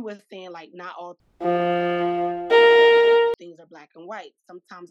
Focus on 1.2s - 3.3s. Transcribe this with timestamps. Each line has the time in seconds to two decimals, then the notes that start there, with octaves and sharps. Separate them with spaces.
1.43 F3
2.51 A#4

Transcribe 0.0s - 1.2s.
were saying, like not all